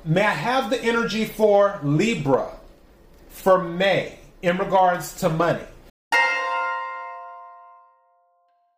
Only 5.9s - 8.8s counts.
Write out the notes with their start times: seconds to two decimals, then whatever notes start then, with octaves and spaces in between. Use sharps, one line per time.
6.12 C5 F5 A#5